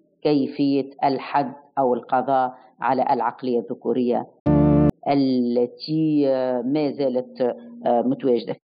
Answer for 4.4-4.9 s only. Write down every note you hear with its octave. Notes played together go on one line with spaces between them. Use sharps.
D2 D3 F3 A3 D4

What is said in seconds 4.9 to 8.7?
التي ما زالت متواجدة.